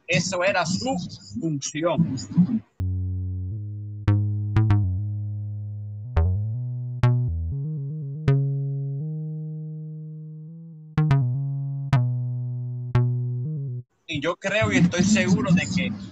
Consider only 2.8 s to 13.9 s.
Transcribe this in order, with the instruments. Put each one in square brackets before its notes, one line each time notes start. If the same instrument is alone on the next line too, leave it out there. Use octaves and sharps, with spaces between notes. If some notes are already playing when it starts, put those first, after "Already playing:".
Already playing: [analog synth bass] F#2
A2
G#2
G#2
A2
G#2
F#2
G#2
B2
E2
F#2
G#2
A2
B2
B2
E2
C#3
D#3
C#3
D#3
C#3
D#3
C#3
D#3
E3
D#3
D#3
C#3
B2
C#3
C#3
B2
B2
D#3
C#3
B2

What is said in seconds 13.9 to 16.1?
y yo creo y estoy seguro de que